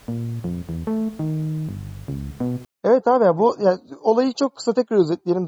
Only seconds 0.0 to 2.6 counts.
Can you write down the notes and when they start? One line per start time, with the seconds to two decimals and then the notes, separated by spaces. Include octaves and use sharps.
0.08 A#2
0.44 F2
0.69 E2
0.87 A3
1.19 D#3
1.69 G1
2.08 C#2
2.40 B2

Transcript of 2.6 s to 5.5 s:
Evet abi ya bu ya, olayı çok kısa tekrar özetleyelim.